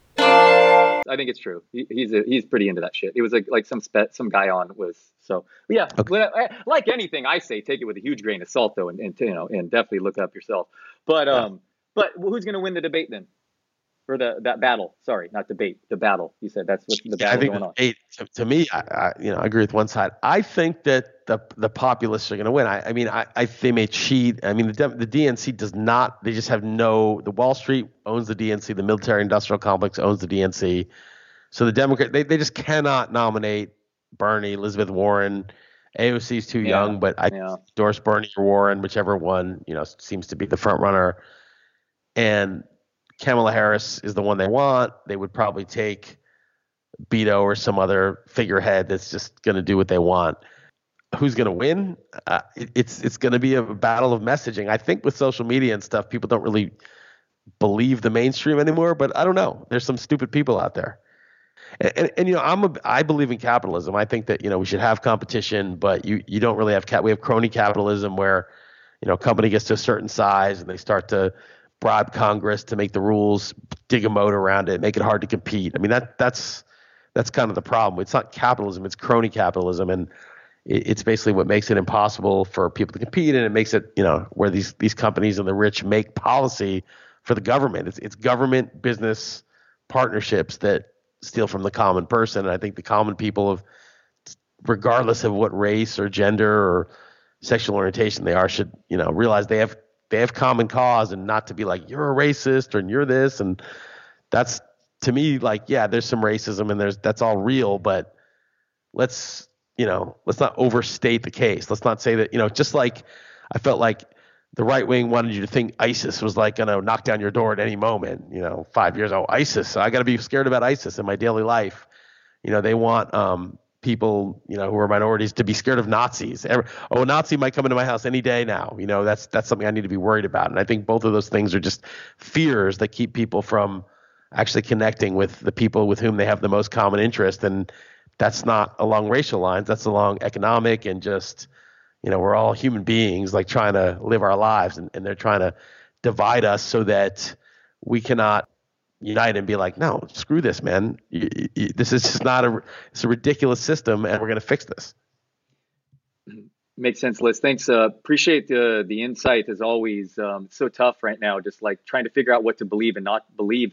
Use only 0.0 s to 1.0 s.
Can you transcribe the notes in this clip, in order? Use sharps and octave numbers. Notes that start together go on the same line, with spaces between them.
F3 D4 A#4 C5 D5 F5 A5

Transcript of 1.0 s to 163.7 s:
I think it's true. He, he's a, he's pretty into that shit. It was like like some spe- some guy on was so yeah. Okay. like anything I say, take it with a huge grain of salt though, and, and you know, and definitely look up yourself. But um, but who's going to win the debate then? Or the that battle. Sorry, not debate. The battle. You said that's what the battle I think going on. Eight, to, to, me, I, I, you know, I agree with one side. I think that the the populists are going to win. I, I mean, I, I they may cheat. I mean, the the DNC does not. They just have no. The Wall Street owns the DNC. The military industrial complex owns the DNC. So the Democrat they they just cannot nominate Bernie, Elizabeth Warren. AOC is too yeah, young, but I yeah. endorse Bernie or Warren, whichever one you know seems to be the front runner. And Kamala Harris is the one they want, they would probably take Beto or some other figurehead that's just going to do what they want. Who's going to win? Uh, it, it's it's going to be a battle of messaging. I think with social media and stuff, people don't really believe the mainstream anymore. But I don't know. There's some stupid people out there. And, and, and, you know I'm a I believe in capitalism. I think that you know we should have competition, but you you don't really have cap. We have crony capitalism where you know a company gets to a certain size and they start to bribe Congress to make the rules, dig a moat around it, make it hard to compete. I mean that that's that's kind of the problem. It's not capitalism; it's crony capitalism, and it, it's basically what makes it impossible for people to compete, and it makes it you know where these these companies and the rich make policy for the government. It's it's government business partnerships that steal from the common person, and I think the common people of regardless of what race or gender or sexual orientation they are should you know realize they have they have common cause and not to be like you're a racist or you're this and that's to me like yeah there's some racism and there's that's all real but let's you know let's not overstate the case. Let's not say that you know just like i felt like the right wing wanted you to think isis was like going to knock down your door at any moment you know five years oh isis i got to be scared about isis in my daily life. You know they want um people, you know, who are minorities to be scared of Nazis. oh, a Nazi might come into my house any day now. You know, that's that's something I need to be worried about. And I think both of those things are just fears that keep people from actually connecting with the people with whom they have the most common interest. And that's not along racial lines. That's along economic and just, you know, we're all human beings like trying to live our lives and, and they're trying to divide us so that we cannot unite and be like, no, screw this, man. You, you, this is just not a, it's a ridiculous system, and we're going to fix this. Makes sense, Liss. Thanks. Uh, appreciate the the insight as always. Um, so tough right now, just like trying to figure out what to believe and not believe.